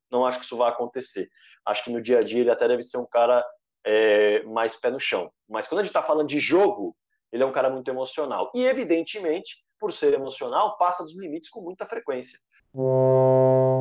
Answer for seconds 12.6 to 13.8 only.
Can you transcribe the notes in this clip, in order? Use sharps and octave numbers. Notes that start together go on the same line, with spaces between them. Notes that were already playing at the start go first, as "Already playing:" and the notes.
C3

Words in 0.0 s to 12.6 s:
Não acho que isso vai acontecer. Acho que no dia a dia ele até deve ser um cara é, mais pé no chão. Mas quando a gente está falando de jogo, ele é um cara muito emocional. E, evidentemente, por ser emocional, passa dos limites com muita frequência.